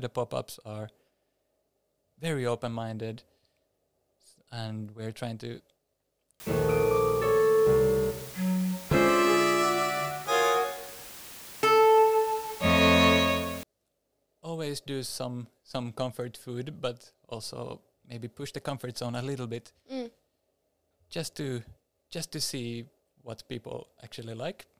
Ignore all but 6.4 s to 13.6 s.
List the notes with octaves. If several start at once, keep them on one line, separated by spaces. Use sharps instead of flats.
A#1 D#2 A3
D#6 D7
D6
A4 C#5
C2
F#3
D3 G#3 C#4 F4 C5 D5 E5
G#4
F#4
F4 F#4 A#4 C#5 G#5 D#6
A4
F2 A3 C#5 D#5